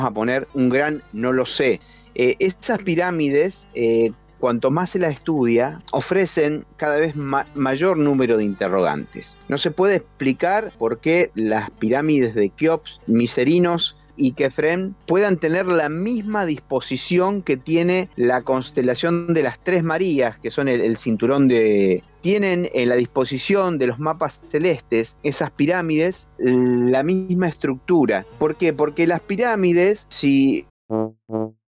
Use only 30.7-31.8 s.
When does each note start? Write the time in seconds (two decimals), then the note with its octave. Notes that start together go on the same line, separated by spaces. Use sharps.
30.91 A2
31.31 A2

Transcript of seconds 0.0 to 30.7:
a poner un gran no lo sé. Eh, estas pirámides, eh, cuanto más se las estudia, ofrecen cada vez mayor número de interrogantes. No se puede explicar por qué las pirámides de Keops, Miserinos y Kefren puedan tener la misma disposición que tiene la constelación de las Tres Marías, que son el cinturón de, tienen en la disposición de los mapas celestes, esas pirámides, la misma estructura. ¿Por qué? Porque las pirámides, si